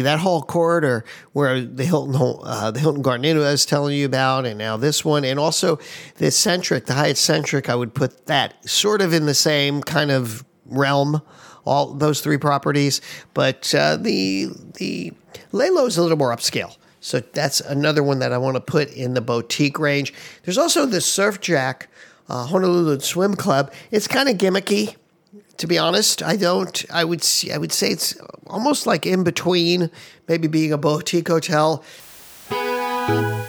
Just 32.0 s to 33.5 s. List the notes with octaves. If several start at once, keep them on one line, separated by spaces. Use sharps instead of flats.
B3 G#4 B4 G#5
A2 E4 G#4 F#6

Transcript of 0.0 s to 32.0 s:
That whole corridor where the Hilton uh, the Hilton Garden Inn I was telling you about, and now this one, and also the Centric, the Hyatt Centric. I would put that sort of in the same kind of realm all those three properties, but uh, the the is a little more upscale. So that's another one that I want to put in the boutique range. There's also the Surf Jack uh, Honolulu Swim Club. It's kind of gimmicky, to be honest. I don't. I would. I would say it's almost like in between, maybe being a boutique hotel